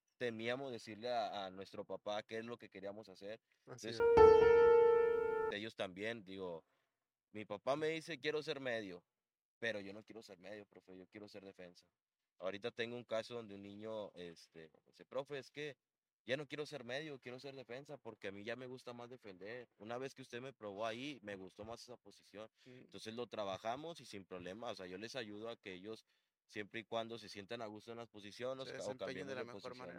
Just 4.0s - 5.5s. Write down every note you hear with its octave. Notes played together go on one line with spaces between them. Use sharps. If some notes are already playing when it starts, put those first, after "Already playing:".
Already playing: A#4
A4
A#4